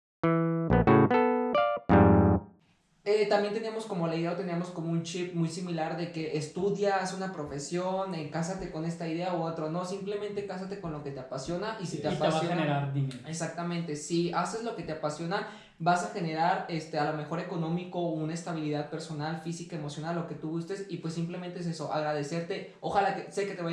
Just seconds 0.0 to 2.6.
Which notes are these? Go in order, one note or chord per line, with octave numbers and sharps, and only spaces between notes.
E3
A#1 B3
A2 C#3 F#4
B3 A4
D5 F5
F2 G#2 G3